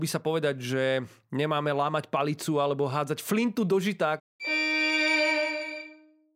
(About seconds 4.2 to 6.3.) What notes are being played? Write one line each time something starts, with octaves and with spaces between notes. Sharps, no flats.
D#4 D7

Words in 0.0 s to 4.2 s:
by sa povedať, že nemáme lámať palicu alebo hádzať flintu do žita,